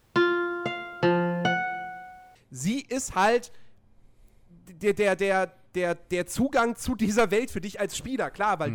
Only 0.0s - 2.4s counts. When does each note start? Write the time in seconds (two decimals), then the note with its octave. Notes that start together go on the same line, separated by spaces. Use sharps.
0.16 F4
0.66 F5
1.03 F3
1.45 F#5